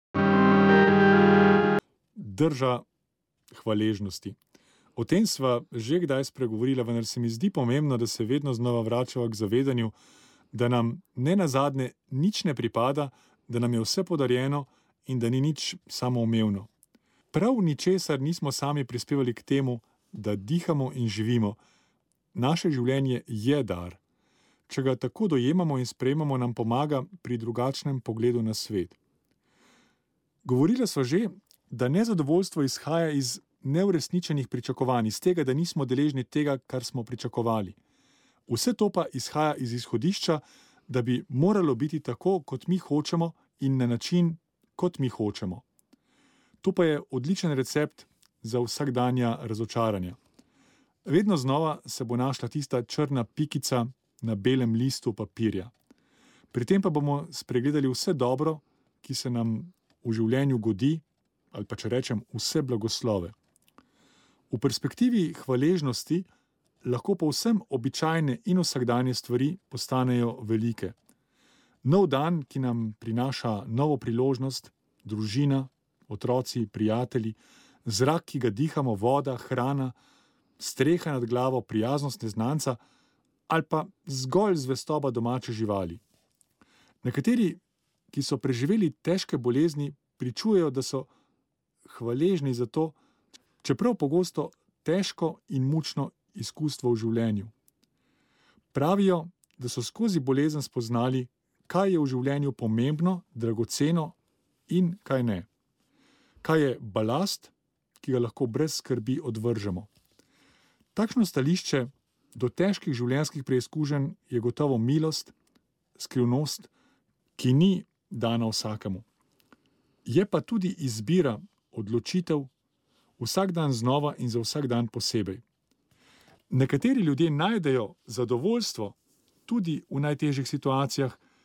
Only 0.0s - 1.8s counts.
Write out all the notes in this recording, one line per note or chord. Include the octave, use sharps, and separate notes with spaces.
G2 D#3 G3 C#4
C4
C#4
G4 A#4
G2 D#3 G3 G#4
G4
F4 G#4
D#3 G3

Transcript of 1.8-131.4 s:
drža hvaležnosti. O tem sva že kdaj spregovorila, vendar se mi zdi pomembno, da se vedno znova vračamo k zavedanju, da nam ne na zadnje nič ne pripada, da nam je vse podarjeno in da ni nič samoumevno. Prav ničesar nismo sami prispevali k temu, da dihamo in živimo. Naše življenje je dar če ga tako dojemamo in sprejemamo, nam pomaga pri drugačnem pogledu na svet. Govorila sva že, da nezadovoljstvo izhaja iz neuresničenih pričakovanj, iz tega, da nismo deležni tega, kar smo pričakovali. Vse to pa izhaja iz izhodišča, da bi moralo biti tako, kot mi hočemo in na način, kot mi hočemo. To pa je odličen recept za vsakdanja razočaranja. Vedno znova se bo našla tista črna pikica, na belem listu papirja. Pri tem pa bomo spregledali vse dobro, ki se nam v življenju godi, ali pa če rečem, vse blagoslove. V perspektivi hvaležnosti lahko povsem običajne in vsakdanje stvari postanejo velike. Nov dan, ki nam prinaša novo priložnost, družina, otroci, prijatelji, zrak, ki ga dihamo, voda, hrana, streha nad glavo, prijaznost neznanca, ali pa zgolj zvestoba domače živali. Nekateri, ki so preživeli težke bolezni, pričujejo, da so hvaležni za to, čeprav pogosto težko in mučno izkustvo v življenju. Pravijo, da so skozi bolezen spoznali, kaj je v življenju pomembno, dragoceno in kaj ne. Kaj je balast, ki ga lahko brez skrbi odvržemo. Takšno stališče do težkih življenjskih preizkušenj je gotovo milost, skrivnost, ki ni dana vsakemu. Je pa tudi izbira, odločitev, vsak dan znova in za vsak dan posebej. Nekateri ljudje najdejo zadovoljstvo tudi v najtežjih situacijah,